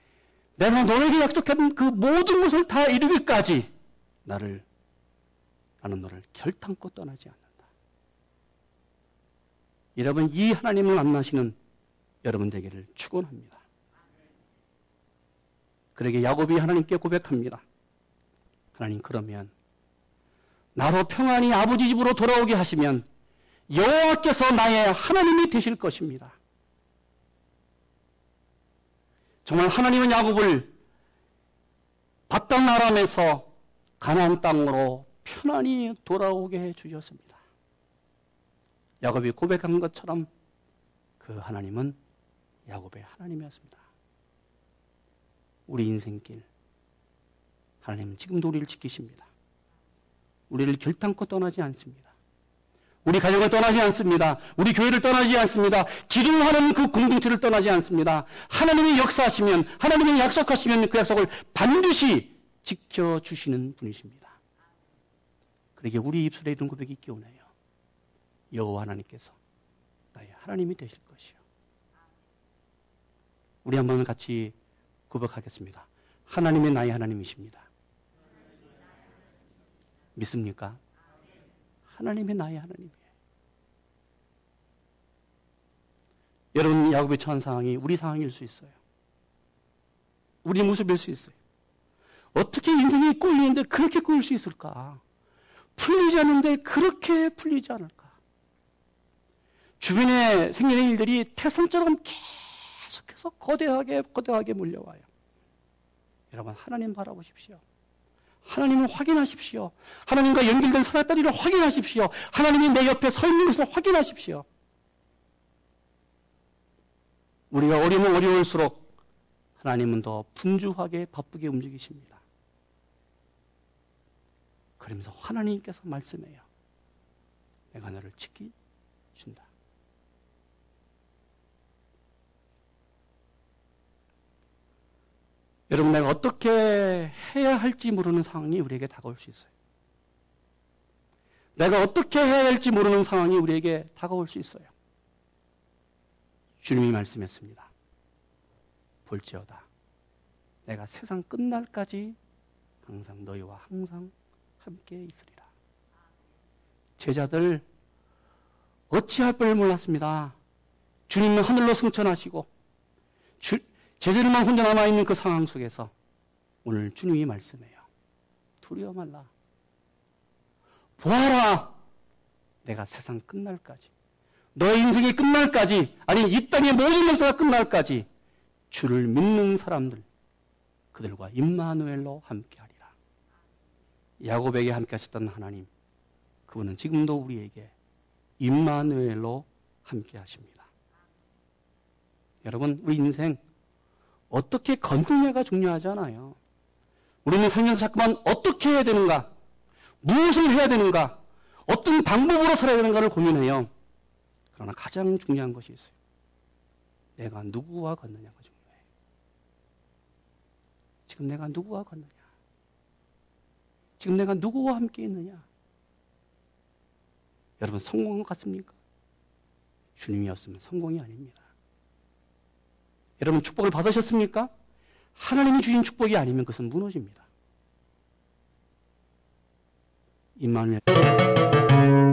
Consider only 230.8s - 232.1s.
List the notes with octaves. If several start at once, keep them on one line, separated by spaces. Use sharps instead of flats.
F#3
E3
D3
F#3
E3
D3
C#3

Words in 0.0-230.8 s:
내가 너에게 약속한 그 모든 것을 다 이루기까지 나를 나는 너를 결탄코 떠나지 않는다. 여러분 이 하나님을 만나시는 여러분 되기를 축원합니다. 그러게 야곱이 하나님께 고백합니다. 하나님 그러면 나로 평안히 아버지 집으로 돌아오게 하시면 여호와께서 나의 하나님이 되실 것입니다. 정말 하나님은 야곱을 바단 나람에서 가나안 땅으로 편안히 돌아오게 해 주셨습니다. 야곱이 고백한 것처럼 그 하나님은 야곱의 하나님이었습니다. 우리 인생길 하나님은 지금도 우리를 지키십니다. 우리를 결단코 떠나지 않습니다. 우리 가정을 떠나지 않습니다. 우리 교회를 떠나지 않습니다. 기도하는 그 공동체를 떠나지 않습니다. 하나님이 역사하시면, 하나님이 약속하시면 그 약속을 반드시 지켜주시는 분이십니다. 그러게 우리 입술에 이런 고백이 원해요. 여호와 하나님께서 나의 하나님이 되실 것이요. 우리 한번 같이 고백하겠습니다. 하나님이 나의 하나님이십니다. 믿습니까? 하나님이 나의 하나님이에요. 여러분, 야곱의 처한 상황이 우리 상황일 수 있어요. 우리 모습일 수 있어요. 어떻게 인생이 꼬이는데 그렇게 꼬일 수 있을까? 풀리지 않는데 그렇게 풀리지 않을까? 주변에 생기는 일들이 태산처럼 계속 해서 거대하게, 거대하게 몰려와요. 여러분, 하나님 바라보십시오. 하나님을 확인하십시오. 하나님과 연결된 사다다리를 확인하십시오. 하나님이 내 옆에 서 있는 것을 확인하십시오. 우리가 어려면 어려울수록 하나님은 더 분주하게 바쁘게 움직이십니다. 그러면서 하나님께서 말씀해요. 내가 너를 지키 준다. 여러분, 내가 어떻게 해야 할지 모르는 상황이 우리에게 다가올 수 있어요. 내가 어떻게 해야 할지 모르는 상황이 우리에게 다가올 수 있어요. 주님이 말씀했습니다. 볼지어다. 내가 세상 끝날까지 항상 너희와 항상 함께 있으리라. 제자들 어찌할 뻔을 몰랐습니다. 주님은 하늘로 승천하시고 주, 제자들만 혼자 남아있는 그 상황 속에서 오늘 주님이 말씀해요. 두려워 말라. 보아라! 내가 세상 끝날까지, 너의 인생이 끝날까지, 아니, 이 땅의 모든 역사가 끝날까지, 주를 믿는 사람들, 그들과 임마누엘로 함께하리라. 야곱에게 함께 하셨던 하나님, 그분은 지금도 우리에게 임마누엘로 함께 하십니다. 여러분, 우리 인생 어떻게 걷느냐가 중요하지 않아요. 우리는 살면서 자꾸만 어떻게 해야 되는가, 무엇을 해야 되는가, 어떤 방법으로 살아야 되는가를 고민해요. 그러나 가장 중요한 것이 있어요. 내가 누구와 걷느냐가 중요해요. 지금 내가 누구와 걷느냐? 지금 내가 누구와 함께 있느냐? 여러분, 성공한 것 같습니까? 주님이었으면 성공이 아닙니다. 여러분 축복을 받으셨습니까? 하나님이 주신 축복이 아니면 그것은 무너집니다. 임마누엘